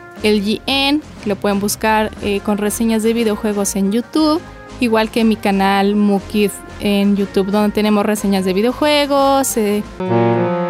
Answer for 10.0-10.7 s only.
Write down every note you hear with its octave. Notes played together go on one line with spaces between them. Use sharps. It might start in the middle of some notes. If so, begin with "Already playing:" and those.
Already playing: F#3
A#2
F3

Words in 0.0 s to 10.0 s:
el lo pueden buscar eh, con reseñas de videojuegos en YouTube, igual que mi canal Mukid en YouTube, donde tenemos reseñas de videojuegos, eh,